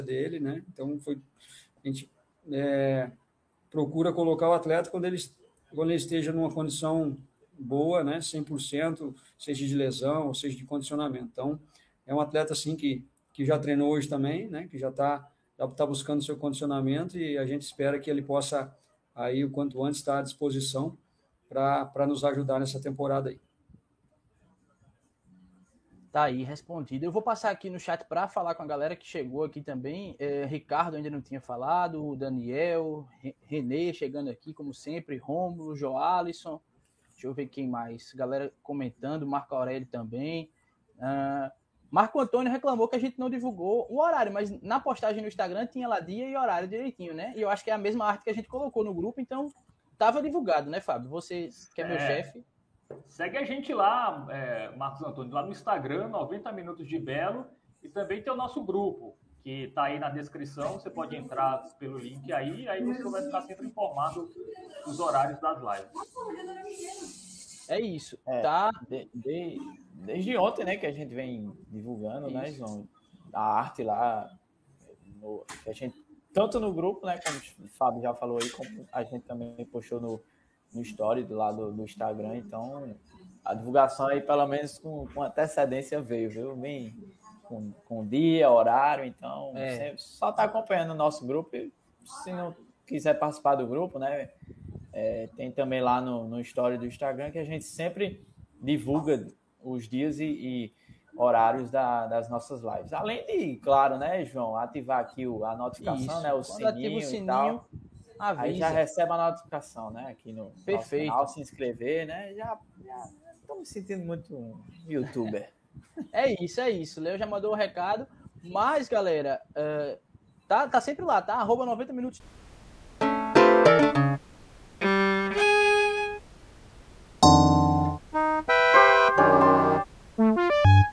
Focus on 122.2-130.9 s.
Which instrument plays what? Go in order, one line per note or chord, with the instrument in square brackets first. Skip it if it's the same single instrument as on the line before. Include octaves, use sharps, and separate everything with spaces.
[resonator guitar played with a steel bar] A3 C#4
A3 C4 F4 G4 B4 C5
E3 A4 A#4 D5
A3 D4
C#3
[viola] G3
G#4 G#5
[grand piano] F2 D#3 D4 [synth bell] F#5 A5 C6
[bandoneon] D#4
B4 E5 G5
[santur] G4 C5
[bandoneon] F#2 D#3 [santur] C#4 D4 G4
[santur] A5 C6
[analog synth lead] A3
F4
D5
[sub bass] G2 [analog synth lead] G#5